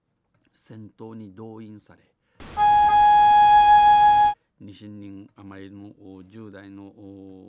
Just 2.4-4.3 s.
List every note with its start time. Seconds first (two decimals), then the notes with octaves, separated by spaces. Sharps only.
2.58 G#5
2.89 G#5